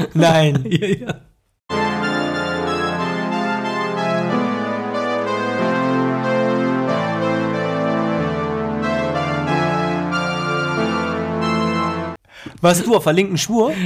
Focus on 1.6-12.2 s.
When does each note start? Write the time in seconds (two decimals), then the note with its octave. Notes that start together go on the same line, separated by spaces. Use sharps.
1.69 F2 D3 F3 G#3 A5 C6
2.01 F6 A6
2.34 F6 A6
2.66 E6 G#6
2.98 C3 F3 G#3 A5 C6
3.31 F5 A5
3.64 A5 C6
3.96 E5 G#5
4.28 A2 G#3 B3 D5
4.93 D5
5.26 C5
5.58 C3 F3 A3 C4
6.23 C5
6.87 A2 E3 A3 C4 D5
7.20 C5
7.53 D5
8.17 E2 D3 A3
8.82 C5 E5
9.14 D5 F5
9.46 F2 D3 F3 E5 G#5
10.11 D6 F6
10.76 F2 E3 A3
11.41 C6 E6